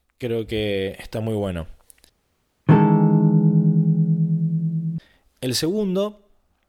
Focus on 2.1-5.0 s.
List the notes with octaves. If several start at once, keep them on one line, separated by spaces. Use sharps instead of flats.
D#3 E3 G#3 C#4 A4